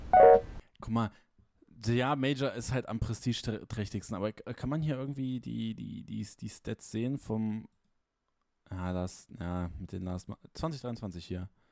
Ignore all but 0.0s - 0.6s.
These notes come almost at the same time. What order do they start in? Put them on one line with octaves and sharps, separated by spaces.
F#5 D#5 C#5 A#4